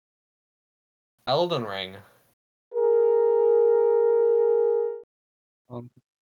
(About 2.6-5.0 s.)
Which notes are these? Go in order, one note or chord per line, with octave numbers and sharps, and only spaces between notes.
G#4 A#4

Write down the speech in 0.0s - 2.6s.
Elden Ring